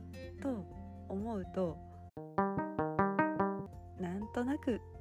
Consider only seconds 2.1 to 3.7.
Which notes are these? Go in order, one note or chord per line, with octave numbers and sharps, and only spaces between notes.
D#3
G3
D#4
D#3
G3
D#4
G3